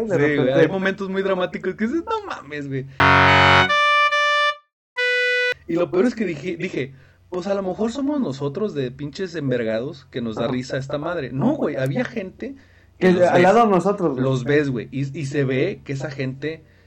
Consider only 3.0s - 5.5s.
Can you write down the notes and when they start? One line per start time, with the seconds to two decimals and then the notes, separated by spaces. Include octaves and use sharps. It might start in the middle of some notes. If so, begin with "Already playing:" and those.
Already playing: F#2 C#3 F#3
3.27 F#5
3.69 D5
4.11 D5
4.97 B4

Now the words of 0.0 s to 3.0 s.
Sí, güey, repente- hay momentos muy dramáticos que dices, no mames, güey.